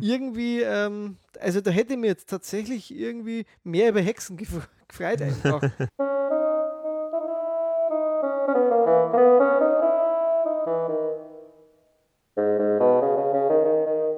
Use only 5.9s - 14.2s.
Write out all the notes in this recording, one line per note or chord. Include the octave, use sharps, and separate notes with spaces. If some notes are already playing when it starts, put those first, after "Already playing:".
C#4
D#4
D#4
E4
D#4
E4
D#4
C#4
C#4
B3
A#3
E3
A#3
B3
C#4
D#4
E4
D#4
E3
D#3
G#2
G#2
B2
C#3
C#3
C#3
D#3
D#3
D#3